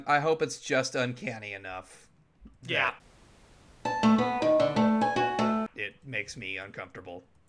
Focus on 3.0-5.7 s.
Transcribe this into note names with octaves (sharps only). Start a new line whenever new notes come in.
A5
A3
B3
D#3
D3
A3
G#5
F#4
A3